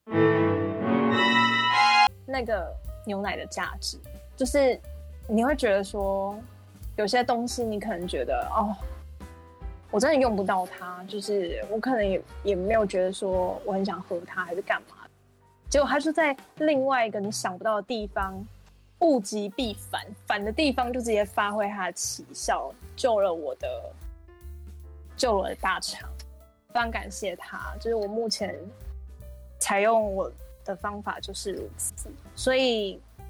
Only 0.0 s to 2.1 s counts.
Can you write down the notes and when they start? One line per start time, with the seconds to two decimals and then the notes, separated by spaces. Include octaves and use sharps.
0.10 A2 D#3 E3 A3
0.42 G2
0.79 A#2 C#3 F#3
1.12 B5 E6 A#6
1.71 F#5 G#5 C6 F6 C7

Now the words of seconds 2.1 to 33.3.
那个牛奶的价值，就是你会觉得说，有些东西你可能觉得哦，我真的用不到它，就是我可能也也没有觉得说我很想喝它还是干嘛，结果它是在另外一个你想不到的地方，物极必反，反的地方就直接发挥它的奇效，救了我的，救了我的大肠。非常感谢他，就是我目前采用我的方法就是如此，所以